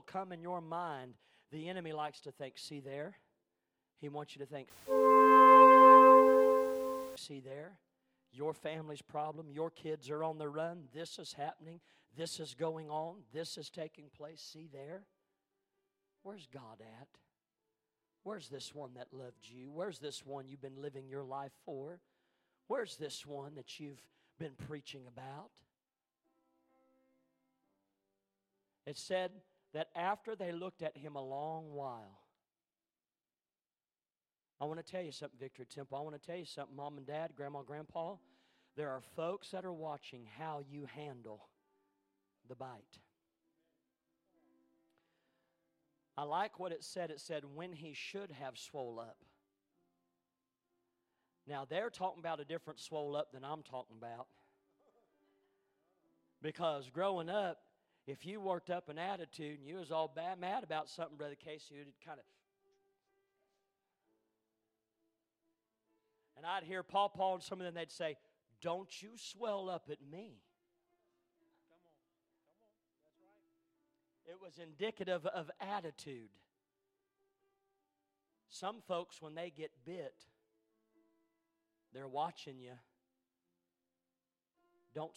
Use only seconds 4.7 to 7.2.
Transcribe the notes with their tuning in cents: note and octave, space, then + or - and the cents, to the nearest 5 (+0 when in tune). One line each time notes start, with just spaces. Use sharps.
C4 +30 A4 -40 C5 +0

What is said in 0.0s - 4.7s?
come in your mind. The enemy likes to think, see there. He wants you to think,